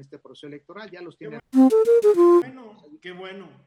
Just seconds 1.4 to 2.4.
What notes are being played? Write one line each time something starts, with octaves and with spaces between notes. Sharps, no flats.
C4
A4
A#4
G#4
F4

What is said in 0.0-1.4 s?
este proceso electoral, ya los tienen.